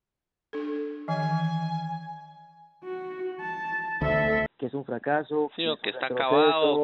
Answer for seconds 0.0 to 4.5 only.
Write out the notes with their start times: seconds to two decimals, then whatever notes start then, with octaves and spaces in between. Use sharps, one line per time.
0.53 D4 A4
1.08 D#3 E3 G#5
2.85 F#4
3.41 A5
4.01 D2 A4 E5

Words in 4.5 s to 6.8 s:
que es un fracaso, que, está acabado,